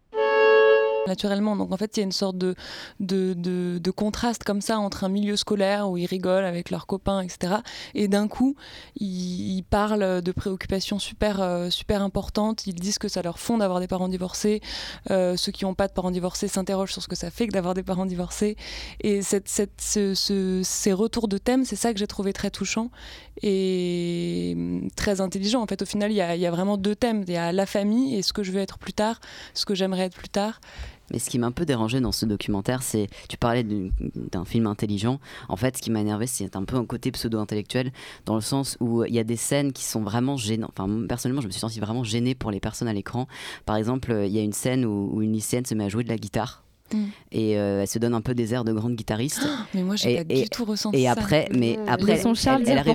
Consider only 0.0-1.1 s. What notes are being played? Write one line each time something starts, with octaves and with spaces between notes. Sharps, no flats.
A4 C#5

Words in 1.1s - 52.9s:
naturellement. Donc en fait, il y a une sorte de, de, de, contraste comme ça entre un milieu scolaire où ils rigolent avec leurs copains, etc. Et d'un coup, ils, parlent de préoccupations super, euh, super importantes. Ils disent que ça leur fond d'avoir des parents divorcés. Euh, ceux qui n'ont pas de parents divorcés s'interrogent sur ce que ça fait que d'avoir des parents divorcés. Et ces retours de thème, c'est ça que j'ai trouvé très touchant et hum, très intelligent. En fait, au final, il y a vraiment deux thèmes. Il y a la famille et ce que je veux être plus tard, ce que j'aimerais être plus tard. Mais ce qui m'a un peu dérangé dans ce documentaire, c'est, tu parlais d'un film intelligent. En fait, ce qui m'a énervé, c'est un peu un côté pseudo-intellectuel, dans le sens où il y a des scènes qui sont vraiment gênantes. Enfin, personnellement, je me suis senti vraiment gêné pour les personnes à l'écran. Par exemple, il y a une scène où, où une lycéenne se met à jouer de la guitare Mm. Et euh, elle se donne un peu des airs de grande guitariste. mais moi, j'ai pas du tout ressenti et après, ça. Mais après, son Charles elle, arrive...